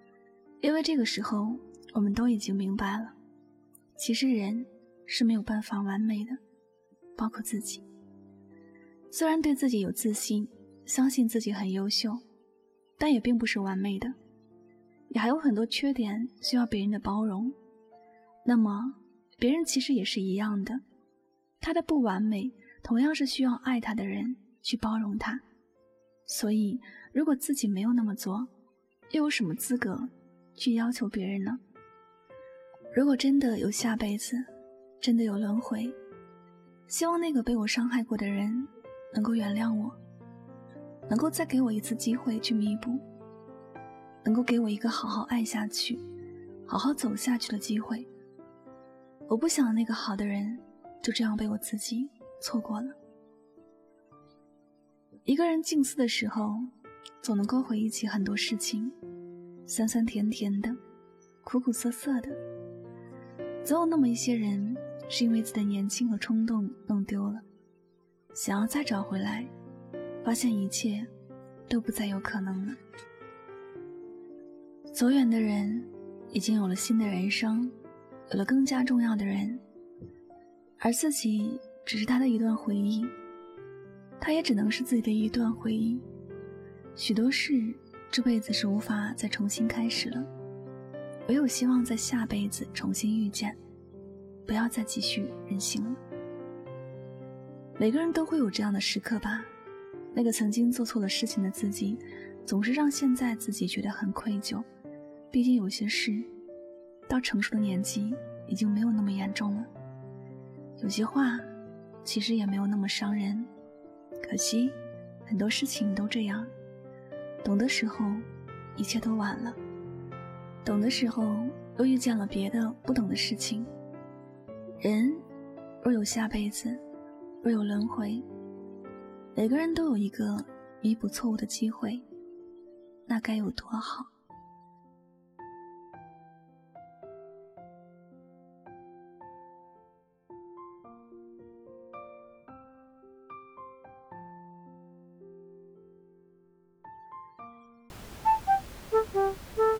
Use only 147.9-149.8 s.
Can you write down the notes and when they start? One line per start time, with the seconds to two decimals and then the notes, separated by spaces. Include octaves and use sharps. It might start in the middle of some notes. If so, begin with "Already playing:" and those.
148.25 A5
148.47 G5
148.92 A4
149.14 G4
149.57 A4